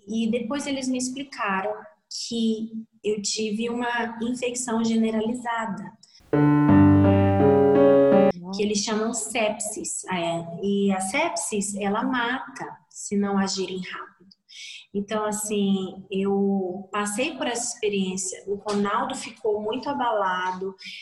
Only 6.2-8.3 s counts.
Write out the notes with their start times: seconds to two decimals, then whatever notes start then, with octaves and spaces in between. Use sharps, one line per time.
6.33 D3
6.68 G2
7.04 G3
7.40 C#3
7.75 C#4
8.12 G3